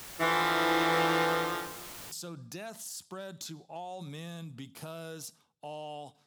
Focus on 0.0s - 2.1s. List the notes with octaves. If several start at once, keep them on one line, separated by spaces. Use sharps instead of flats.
D3 E3 F3